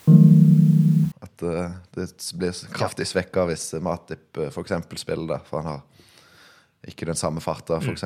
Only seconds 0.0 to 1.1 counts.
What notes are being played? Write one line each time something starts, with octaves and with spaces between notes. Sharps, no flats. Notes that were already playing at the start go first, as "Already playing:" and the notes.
D#3 F3 F#3 A3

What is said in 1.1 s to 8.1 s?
At uh, det blir kraftig svekka hvis Matip uh, f.eks. spiller der, for han har ikke den samme farta, f.eks.